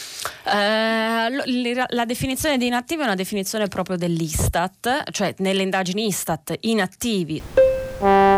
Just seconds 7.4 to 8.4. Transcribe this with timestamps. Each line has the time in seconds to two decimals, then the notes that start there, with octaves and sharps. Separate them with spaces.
7.57 C5
8.03 G3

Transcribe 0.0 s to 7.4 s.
Eh, la definizione di inattivo è una definizione proprio dell'Istat, cioè nelle indagini Istat inattivi